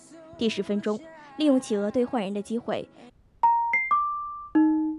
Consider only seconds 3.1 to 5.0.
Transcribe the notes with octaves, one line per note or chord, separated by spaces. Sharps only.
A#5
C7
D6
D#4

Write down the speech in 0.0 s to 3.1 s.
第十分钟，利用企鹅队换人的机会，